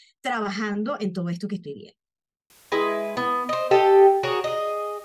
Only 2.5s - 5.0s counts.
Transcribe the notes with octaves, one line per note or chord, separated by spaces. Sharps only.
G#3 E4 B4
B3
C5 D#5
G4 A4 D#5 G5
F#4 G#4 A#4 C#5
G#4 D#5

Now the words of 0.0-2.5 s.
trabajando en todo esto que estoy viendo.